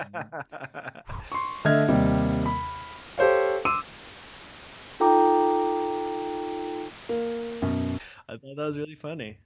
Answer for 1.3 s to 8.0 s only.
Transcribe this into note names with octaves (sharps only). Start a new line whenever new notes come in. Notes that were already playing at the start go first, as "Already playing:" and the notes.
C6 C#6
D3 A3 D#5 E5 F6 G#6
D#2 C3 G3 D#5
B5
G4 A4 C5 C#5 F5
C6 D6 E6 D#7
D#4 F4 A4 G5 A#5 D6
A#3
F#2 B2